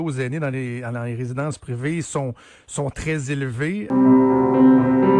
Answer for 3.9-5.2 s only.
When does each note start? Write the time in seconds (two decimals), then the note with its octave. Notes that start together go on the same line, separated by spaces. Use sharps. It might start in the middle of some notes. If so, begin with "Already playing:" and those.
Already playing: C3 G3 C4
4.05 C3
4.30 D2
4.54 C4
4.78 C3
5.03 G3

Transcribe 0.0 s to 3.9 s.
aux aînés dans les dans les résidences privées sont sont très élevés.